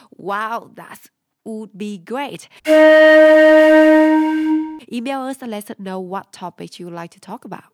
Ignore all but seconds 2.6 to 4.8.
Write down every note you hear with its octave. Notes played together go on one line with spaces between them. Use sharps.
D#4 D#5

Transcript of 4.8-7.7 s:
Email us and let us know what topics you would like to talk about.